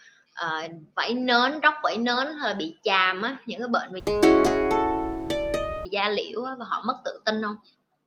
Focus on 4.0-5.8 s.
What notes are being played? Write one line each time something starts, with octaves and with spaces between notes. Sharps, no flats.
G#3
G#3 C#4 E4 F#4
F#4 G#4
A4
D5
D#5